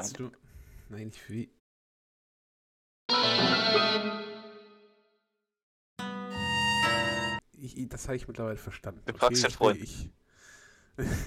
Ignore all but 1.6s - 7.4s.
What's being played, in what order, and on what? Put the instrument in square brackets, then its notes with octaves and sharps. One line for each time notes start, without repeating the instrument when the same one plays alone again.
[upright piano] B3 E6 [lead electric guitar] A#4 B4
[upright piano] A#2 [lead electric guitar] A3
[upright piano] F1 C2 B2
F6 B6
G#3 D#6 D#7
[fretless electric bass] G3 G#3 [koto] B3
[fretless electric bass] C2 F2 G#2 [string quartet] A#5
[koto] A#2 E4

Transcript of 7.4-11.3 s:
Ich, das habe ich mittlerweile verstanden. Du fragst den ich Freund. Ich,